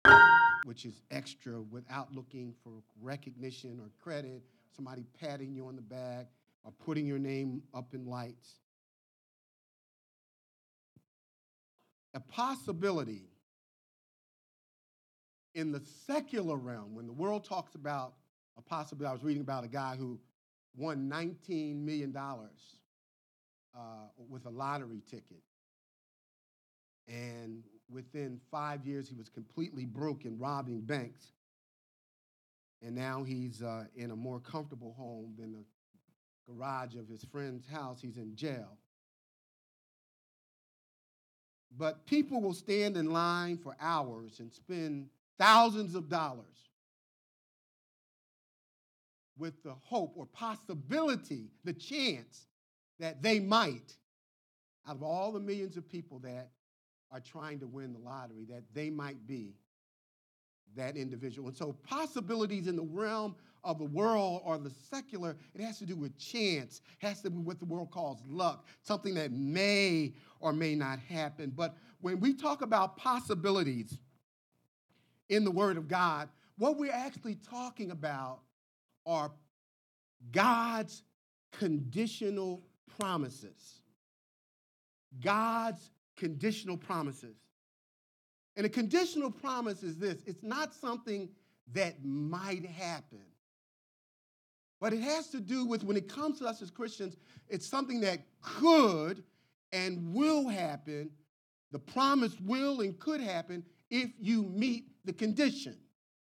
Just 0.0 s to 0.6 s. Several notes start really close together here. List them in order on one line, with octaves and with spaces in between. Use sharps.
G6 F6 A#5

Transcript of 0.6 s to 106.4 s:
which is extra without looking for recognition or credit, somebody patting you on the back or putting your name up in lights. A possibility in the secular realm, when the world talks about a possibility, I was reading about a guy who won $19 million uh, with a lottery ticket. And within five years, he was completely broke and robbing banks. And now he's uh, in a more comfortable home than the garage of his friend's house. He's in jail. But people will stand in line for hours and spend thousands of dollars with the hope or possibility, the chance that they might, out of all the millions of people that are trying to win the lottery, that they might be that individual. And so, possibilities in the realm of the world or the secular, it has to do with chance, it has to do with what the world calls luck, something that may or may not happen. But when we talk about possibilities in the Word of God, what we're actually talking about are God's conditional promises. God's conditional promises. And a conditional promise is this it's not something that might happen, but it has to do with when it comes to us as Christians, it's something that could and will happen. The promise will and could happen if you meet the condition.